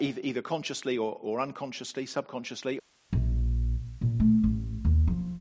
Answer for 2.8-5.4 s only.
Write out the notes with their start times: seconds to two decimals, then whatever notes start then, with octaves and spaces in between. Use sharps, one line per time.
3.13 A#1
4.01 A#2
4.20 A3
4.44 A1
4.85 D#2
5.07 F3